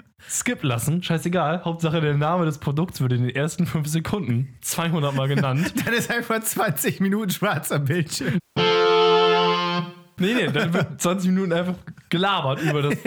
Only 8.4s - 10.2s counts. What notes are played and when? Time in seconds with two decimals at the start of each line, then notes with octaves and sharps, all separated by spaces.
8.58 F3 A4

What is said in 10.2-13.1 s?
Nee, nee, dann wird 20 Minuten einfach gelabert über das.